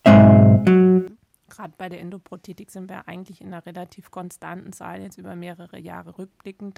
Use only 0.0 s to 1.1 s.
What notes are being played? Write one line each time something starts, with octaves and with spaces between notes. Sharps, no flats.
B1 F2 G#2 G#3 C4 E5
F#3